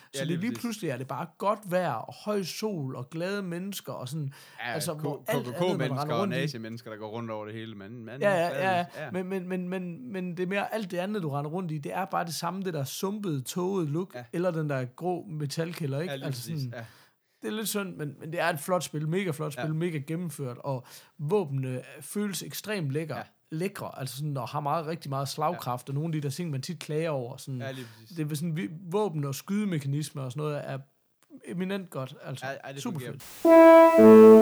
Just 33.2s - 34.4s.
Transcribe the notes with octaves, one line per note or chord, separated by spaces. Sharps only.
E4
A3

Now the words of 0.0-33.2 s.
så lige det lige pludselig er det bare godt vejr og høj sol og glade mennesker og sådan, Ja, altså hvor alt andet, man render og nazi-mennesker, der går rundt over det hele, men... men Ja, ja, ja, ja. Men, men, men, men, men det er mere alt det andet, du render rundt i, det er bare det samme, det der sumpede, tågede look, ja. Eller den der grå metalkælder, ikke? Ja, altså sådan, Ja. Det er lidt synd, men, men det er et flot spil, mega flot spil, ja. Mega gennemført, og våbnene føles ekstremt lækker, ja. Lækre, altså sådan, og har meget, rigtig meget slagkraft, ja. og nogle af de der ting, man tit klager over, sådan, ja, det er sådan, vi- våben og skydemekanismer og sådan noget, er eminent godt, altså, Ja, ja, det super fedt.